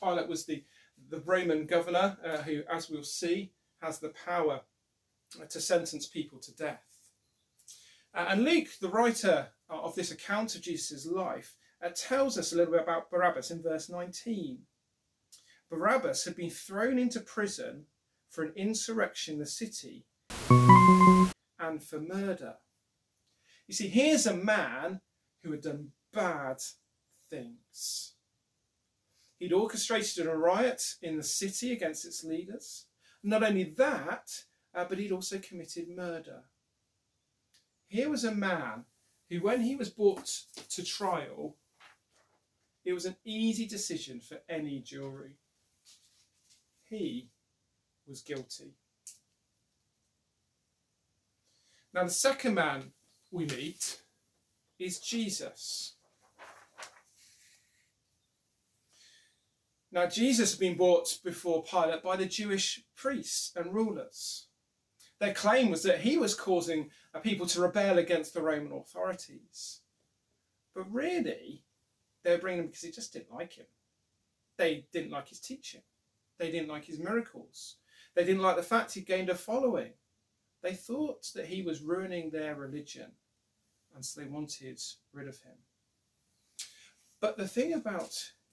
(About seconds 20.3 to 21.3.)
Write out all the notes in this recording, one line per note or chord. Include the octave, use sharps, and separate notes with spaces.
B2 C#6
F#3 B5
C6
F#3
C6
F#3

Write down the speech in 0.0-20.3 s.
Pilate was the, the Roman governor who, as we'll see, has the power to sentence people to death. and Luke, the writer of this account of Jesus' life, tells us a little bit about Barabbas in verse 19. Barabbas had been thrown into prison for an insurrection in the city